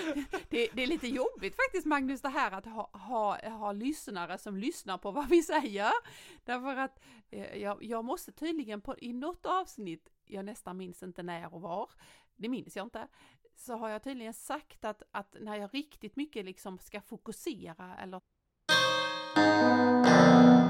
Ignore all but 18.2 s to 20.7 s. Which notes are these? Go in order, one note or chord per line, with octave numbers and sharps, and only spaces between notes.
D#4 C5 C#5
G#2 D#4
B3
A#1 F2 D3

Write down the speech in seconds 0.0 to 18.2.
det, det är lite jobbigt faktiskt Magnus det här att ha, ha, ha lyssnare som lyssnar på vad vi säger. Därför att eh, jag, jag måste tydligen på, i något avsnitt, jag nästan minns inte när och var, det minns jag inte, så har jag tydligen sagt att, att när jag riktigt mycket liksom ska fokusera eller